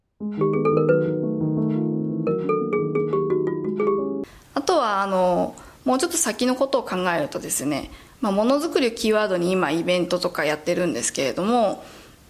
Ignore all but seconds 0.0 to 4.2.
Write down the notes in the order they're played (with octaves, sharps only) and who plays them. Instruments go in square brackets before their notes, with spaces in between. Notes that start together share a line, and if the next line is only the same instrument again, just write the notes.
[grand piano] G#3
[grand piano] D#3 [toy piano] G4
[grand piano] B3 [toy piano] G#4
[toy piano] A4
[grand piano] D#3
[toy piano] A#4
[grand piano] F#3 [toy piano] B4
[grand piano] D#3
A3
D#3
A3
F4
C4
E3
[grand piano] F#3 [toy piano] A#4
[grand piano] D4
[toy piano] A4
[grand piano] A#3
[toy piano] G#4
[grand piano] D#3
[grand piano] A#3 [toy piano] G#4
[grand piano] F#3 [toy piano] G4
[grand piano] D#4 [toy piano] F#4
[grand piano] F#3 [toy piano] F4
[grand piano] G#3 [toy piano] F#4
[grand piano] E4 [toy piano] G#4
[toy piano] G4
[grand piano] C#4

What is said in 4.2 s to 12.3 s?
あとはあのもうちょっと先のことを考えるとですねまものづくりをキーワードに今イベントとかやってるんですけれども